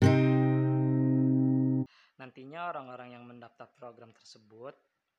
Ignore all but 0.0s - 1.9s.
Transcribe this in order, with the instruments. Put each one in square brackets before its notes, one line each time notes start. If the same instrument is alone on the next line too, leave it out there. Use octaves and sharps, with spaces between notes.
[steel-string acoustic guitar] C3 C4 D#4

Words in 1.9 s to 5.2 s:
nantinya orang-orang yang mendaftar program tersebut